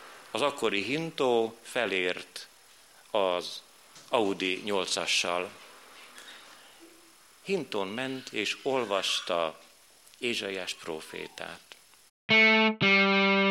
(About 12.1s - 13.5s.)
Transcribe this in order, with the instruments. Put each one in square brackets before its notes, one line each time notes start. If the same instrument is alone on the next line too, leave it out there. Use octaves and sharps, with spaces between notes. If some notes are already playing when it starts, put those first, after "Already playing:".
[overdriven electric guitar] A3
G3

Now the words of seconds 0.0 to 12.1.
az akkori hintó felért az Audi 8-assal. Hinton ment és olvasta Ézsaiás profétát.